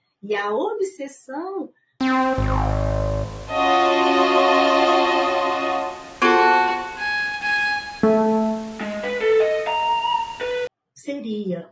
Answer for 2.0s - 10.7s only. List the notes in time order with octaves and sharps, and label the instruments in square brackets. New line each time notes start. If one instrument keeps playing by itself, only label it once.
[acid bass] C4
G#1
[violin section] C#4 F4 F#4 D#5 A5
[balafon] B3 F4 [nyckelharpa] F#4 [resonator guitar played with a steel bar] A4 C5
[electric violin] G#5
G#5
[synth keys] A3
[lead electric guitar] G#3
B4
A4
D#5
A#5
B4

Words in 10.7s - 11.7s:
seria